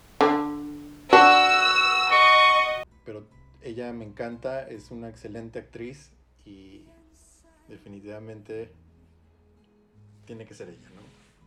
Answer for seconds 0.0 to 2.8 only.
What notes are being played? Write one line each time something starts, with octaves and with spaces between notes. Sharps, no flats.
D3
D4 F#4 E6
D#5 C#6